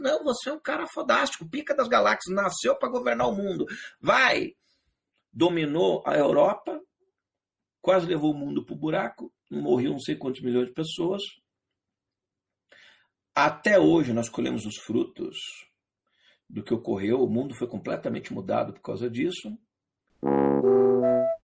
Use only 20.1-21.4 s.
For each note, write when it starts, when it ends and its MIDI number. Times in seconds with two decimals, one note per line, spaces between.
20.23 20.60 37
20.62 21.21 47
20.62 20.98 67
21.01 21.32 76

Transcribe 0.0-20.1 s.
Não, você é um cara fodástico, pica das galáxias, nasceu para governar o mundo. Vai! Dominou a Europa, quase levou o mundo para o buraco, morreu não sei quantos milhões de pessoas, até hoje nós colhemos os frutos do que ocorreu, o mundo foi completamente mudado por causa disso.